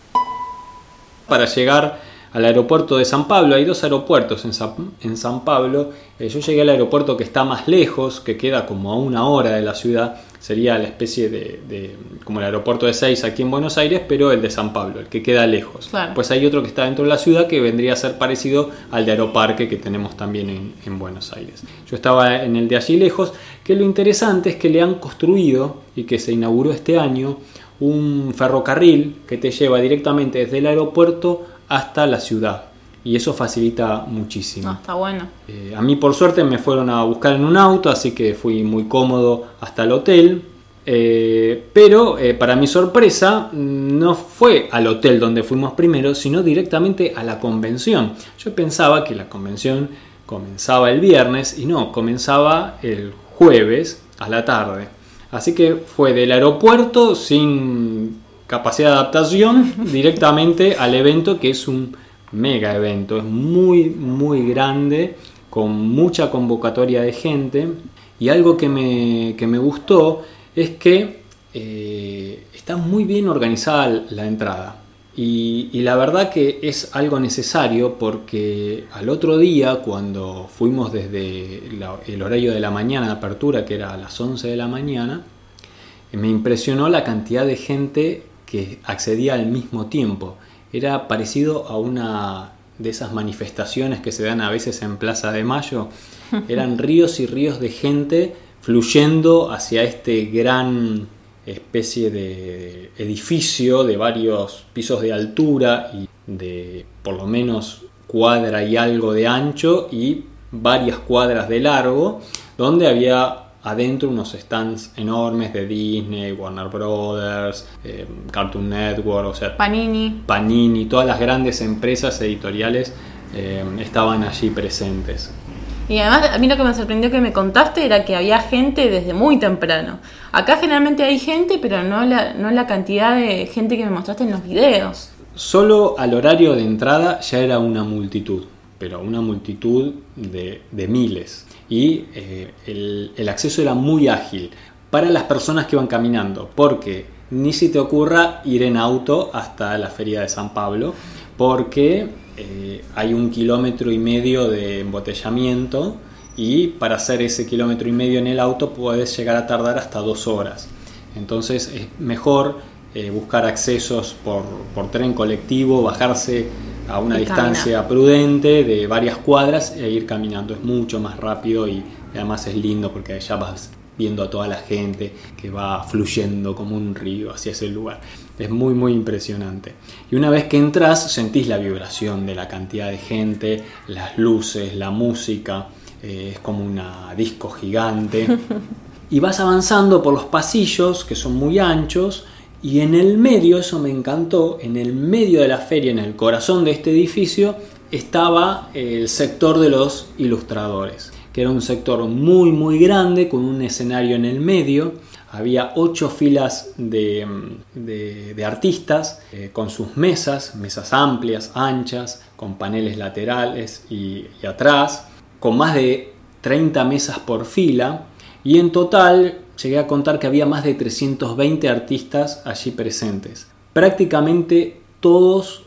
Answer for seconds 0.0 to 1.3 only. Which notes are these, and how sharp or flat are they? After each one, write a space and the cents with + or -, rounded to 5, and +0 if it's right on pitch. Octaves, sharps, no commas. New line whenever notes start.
B5 +10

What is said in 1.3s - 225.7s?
para llegar al aeropuerto de San Pablo. Hay dos aeropuertos en San, en San Pablo. Eh, yo llegué al aeropuerto que está más lejos, que queda como a una hora de la ciudad sería la especie de, como el aeropuerto de Seis aquí en Buenos Aires, pero el de San Pablo, el que queda lejos. Pues hay otro que está dentro de la ciudad que vendría a ser parecido al de Aeroparque que tenemos también en, Buenos Aires. Yo estaba en el de allí lejos, que lo interesante es que le han construido y que se inauguró este año un ferrocarril que te lleva directamente desde el aeropuerto hasta la ciudad y eso facilita muchísimo. Ah, está bueno. Eh, a mí por suerte me fueron a buscar en un auto, así que fui muy cómodo hasta el hotel. Eh, pero eh, para mi sorpresa no fue al hotel donde fuimos primero, sino directamente a la convención. Yo pensaba que la convención comenzaba el viernes y no, comenzaba el jueves a la tarde. Así que fue del aeropuerto sin capacidad de adaptación directamente al evento que es un mega evento, es muy, muy grande, con mucha convocatoria de gente. Y algo que me, que me gustó es que eh, está muy bien organizada la entrada. Y, la verdad que es algo necesario porque al otro día, cuando fuimos desde el horario de la mañana de apertura, que era a las 11 de la mañana, me impresionó la cantidad de gente que accedía al mismo tiempo era parecido a una de esas manifestaciones que se dan a veces en Plaza de Mayo. Eran ríos y ríos de gente fluyendo hacia este gran especie de edificio de varios pisos de altura y de por lo menos cuadra y algo de ancho y varias cuadras de largo, donde había adentro unos stands enormes de Disney, Warner Brothers, eh, Cartoon Network, o sea, Panini. Panini, todas las grandes empresas editoriales eh, estaban allí presentes. Y además, a mí lo que me sorprendió que me contaste era que había gente desde muy temprano. Acá generalmente hay gente, pero no la, no la cantidad de gente que me mostraste en los videos. Solo al horario de entrada ya era una multitud, pero una multitud de, de miles y eh, el, acceso era muy ágil para las personas que iban caminando, porque ni si te ocurra ir en auto hasta la feria de San Pablo, porque eh, hay un kilómetro y medio de embotellamiento y para hacer ese kilómetro y medio en el auto puedes llegar a tardar hasta dos horas. Entonces es mejor eh, buscar accesos por, por tren colectivo, bajarse a una distancia prudente de varias cuadras e ir caminando. Es mucho más rápido y además es lindo porque ya vas viendo a toda la gente que va fluyendo como un río hacia ese lugar. Es muy muy impresionante. Y una vez que entras sentís la vibración de la cantidad de gente, las luces, la música, eh, es como una disco gigante. Y vas avanzando por los pasillos que son muy anchos y en el medio, eso me encantó, en el medio de la feria, en el corazón de este edificio, estaba el sector de los ilustradores, que era un sector muy muy grande con un escenario en el medio. Había ocho filas de, artistas eh, con sus mesas, mesas amplias, anchas, con paneles laterales y, y atrás, con más de 30 mesas por fila y en total llegué a contar que había más de 320 artistas allí presentes. Prácticamente todos